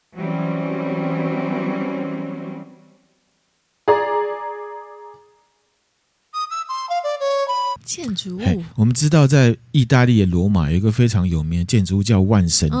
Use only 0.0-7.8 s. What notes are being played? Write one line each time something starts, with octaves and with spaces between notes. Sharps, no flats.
E3 F#3 G3 C4 C#4
G#4 D5 A#5
D#6
E6
C6
F5
D5
C#5
B5